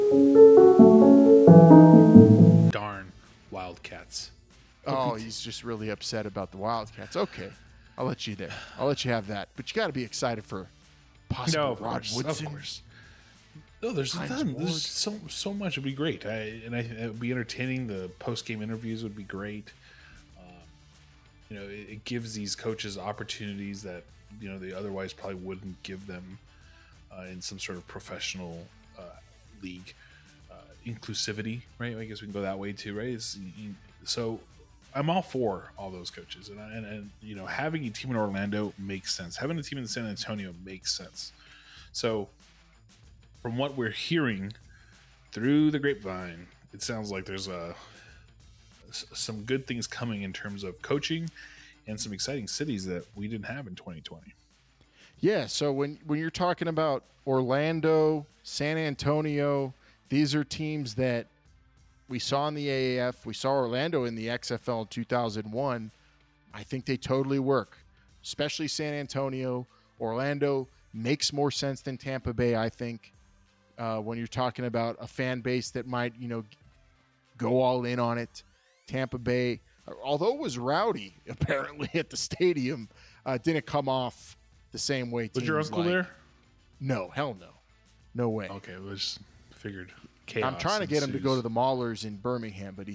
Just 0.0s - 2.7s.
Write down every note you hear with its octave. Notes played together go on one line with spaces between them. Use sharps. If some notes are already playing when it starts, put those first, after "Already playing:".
Already playing: G#4
C#4
A4
F#4
A3
C#4
A4
E3
D#4
A3
A2
E3